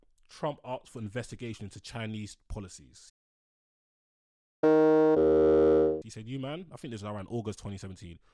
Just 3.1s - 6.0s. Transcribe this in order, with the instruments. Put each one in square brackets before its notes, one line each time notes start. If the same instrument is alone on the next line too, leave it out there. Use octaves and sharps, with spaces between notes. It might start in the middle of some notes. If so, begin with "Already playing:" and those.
[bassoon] D#3
D#2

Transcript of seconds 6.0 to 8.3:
He said, "You man, I think this is around August 2017.